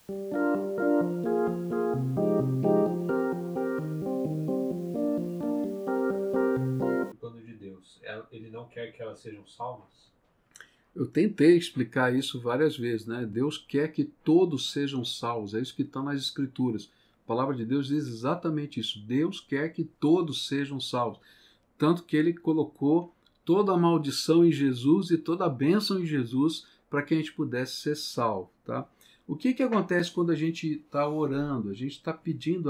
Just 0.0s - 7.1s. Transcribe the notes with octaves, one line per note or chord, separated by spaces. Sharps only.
G3
D4 F4 A#4
G3
D4 F4 A#4
F3
A#3 F4 G#4
F3
A#3 F4 G#4
C3
F3 G#3 D#4 G4
C3
F3 G#3 D#4 G4
F3
C4 G4 A#4
F3
C4 G4 A#4
D#3
G3 C4
D#3
G3 C4
F3
A#3 D4
F3
A#3 D4
G3
C4 G4 A#4
G3
C4 G4 A#4
C3
G3 C4 F4 A#4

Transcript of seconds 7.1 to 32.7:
plano de Deus? Ele não quer que elas sejam salvas? Eu tentei explicar isso várias vezes, né? Deus quer que todos sejam salvos, é isso que está nas Escrituras. A palavra de Deus diz exatamente isso. Deus quer que todos sejam salvos. Tanto que ele colocou toda a maldição em Jesus e toda a bênção em Jesus para que a gente pudesse ser salvo, tá? O que, que acontece quando a gente está orando? A gente está pedindo